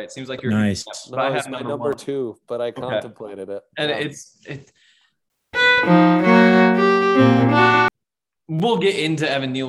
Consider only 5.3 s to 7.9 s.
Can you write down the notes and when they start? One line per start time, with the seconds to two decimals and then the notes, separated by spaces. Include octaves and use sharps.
5.55 B4
5.84 F3 D#4
6.23 F#3 A#3 F#4
6.76 G4
7.16 A#2 C4
7.52 D4 F#4